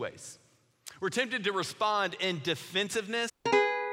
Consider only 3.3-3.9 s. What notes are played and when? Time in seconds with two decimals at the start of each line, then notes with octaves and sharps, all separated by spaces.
3.45 A#4
3.52 G#4 B4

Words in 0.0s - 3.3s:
ways. We're tempted to respond in defensiveness.